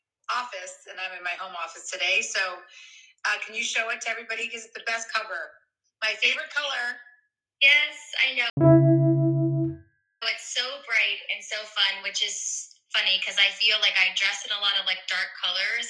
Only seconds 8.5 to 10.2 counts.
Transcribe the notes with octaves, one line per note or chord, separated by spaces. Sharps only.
C#3 E4